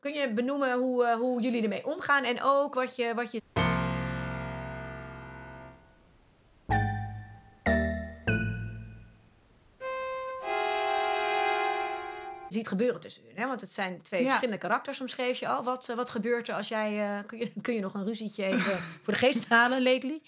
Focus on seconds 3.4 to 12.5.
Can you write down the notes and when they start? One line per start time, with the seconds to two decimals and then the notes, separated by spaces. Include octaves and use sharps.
3.56 C2 F3 A#3 C6 C#7 G7
6.69 A1 G#2 F#5 G5 A6
7.66 D#2 G3 A#3 E5 A6 A#6
8.27 G#1 A2 F3 F#6 D#7
9.81 C5
10.44 F4 F#4 G#4 E5 G5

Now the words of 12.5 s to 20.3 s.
ziet gebeuren tussen hun? Hè? Want het zijn twee verschillende karakters, omschreef je al. Wat, wat gebeurt er als jij... kun, je, kun je nog een ruzietje even voor de geest halen, lately?